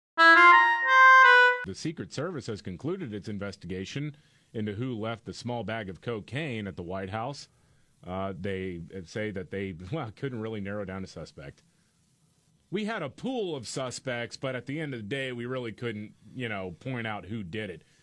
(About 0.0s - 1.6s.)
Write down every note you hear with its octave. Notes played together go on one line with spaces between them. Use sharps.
E4
F4
A#5
C5
B4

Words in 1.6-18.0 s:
The Secret Service has concluded its investigation into who left the small bag of cocaine at the White House. Uh, they say that they well couldn't really narrow down a suspect. We had a pool of suspects, but at the end of the day, we really couldn't, you know, point out who did it.